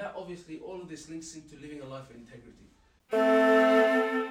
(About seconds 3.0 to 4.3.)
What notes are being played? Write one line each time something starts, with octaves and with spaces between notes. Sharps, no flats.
A3 C4 A4